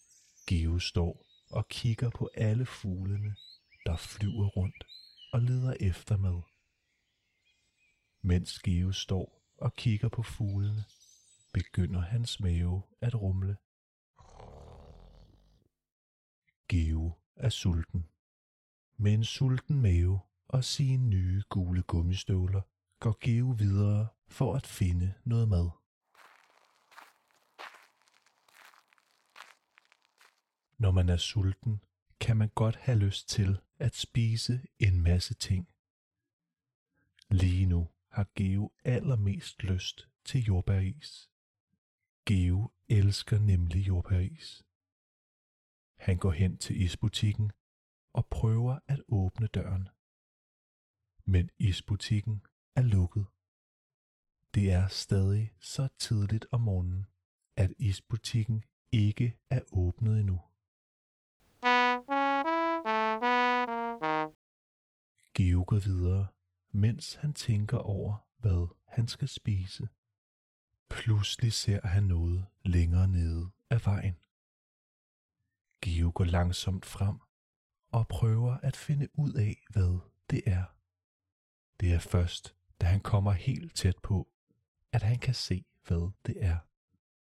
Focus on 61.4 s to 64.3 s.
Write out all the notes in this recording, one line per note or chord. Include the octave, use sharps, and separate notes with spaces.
B3
C#4
E4
A3
B3
A#3
D#3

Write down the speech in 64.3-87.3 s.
Geo går videre, mens han tænker over, hvad han skal spise. Pludselig ser han noget længere nede af vejen. Geo går langsomt frem og prøver at finde ud af, hvad det er. Det er først, da han kommer helt tæt på, at han kan se, hvad det er.